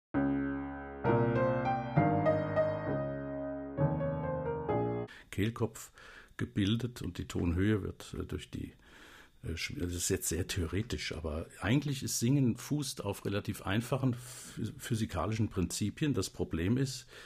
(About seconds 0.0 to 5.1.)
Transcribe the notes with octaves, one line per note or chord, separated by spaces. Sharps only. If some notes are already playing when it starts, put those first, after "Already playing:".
C#2 C#3
C2 A#2 A#4
C5
G5
G#1 G2 D#3 F5
D#5
D#5
C#2 C#3
F1 D#2 D#3 C#5
C#5
C5
A#4
A#1 A#2 G#4